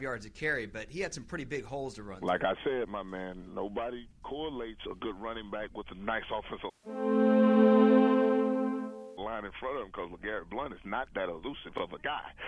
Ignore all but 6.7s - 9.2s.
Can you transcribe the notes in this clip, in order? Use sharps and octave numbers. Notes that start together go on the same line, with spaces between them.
A3 C4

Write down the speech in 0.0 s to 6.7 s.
yards a carry, but he had some pretty big holes to run. through. Like I said, my man, nobody correlates a good running back with a nice offensive